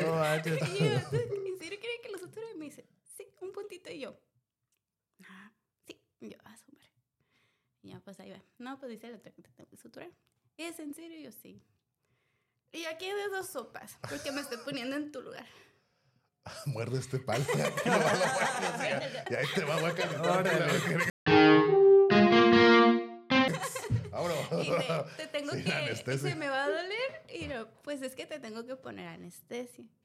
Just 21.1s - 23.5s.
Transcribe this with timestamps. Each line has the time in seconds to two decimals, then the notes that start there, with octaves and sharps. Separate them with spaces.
21.27 D#3 G#4
21.68 G4
22.10 G#3 F4
22.32 A#3
22.53 A#3
23.31 C4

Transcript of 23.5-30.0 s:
Ahora. Y te tengo Sin que... anestesia. Dice, me va a doler. Y yo, pues es que te tengo que poner anestesia.